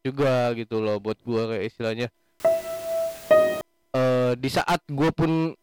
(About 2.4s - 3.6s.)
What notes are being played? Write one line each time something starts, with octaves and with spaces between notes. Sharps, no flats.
E5
D#5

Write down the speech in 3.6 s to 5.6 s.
eh di saat gua pun